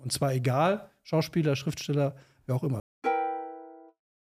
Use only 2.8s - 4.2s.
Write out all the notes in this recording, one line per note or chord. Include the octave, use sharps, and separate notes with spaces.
E4 A#4 B4 G5